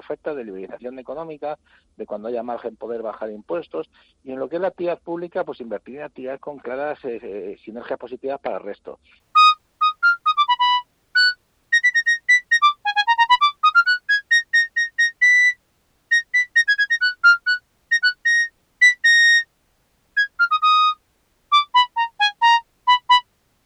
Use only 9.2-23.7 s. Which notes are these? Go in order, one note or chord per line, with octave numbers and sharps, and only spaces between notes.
D#6
D#6
F6
D#6
D6
B5
B5
F#6
A#6
B6
A#6
A#6
B6
A#6
D6
G#5
G#5
A#5
A#5
B5
D6
D#6
F6
F#6
G#6
A#6
A#6
A#6
A#6
B6
A#6
B6
A#6
G#6
G#6
A#6
F#6
F6
F#6
A#6
F#6
A#6
B6
A#6
G#6
F6
D#6
D#6
D6
B5
A#5
G#5
A#5
B5
B5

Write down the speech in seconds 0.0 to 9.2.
oferta de liberalización económica, de cuando haya margen poder bajar impuestos, y en lo que es la actividad pública, pues invertir en actividades con claras eh, eh, sinergias positivas para el resto,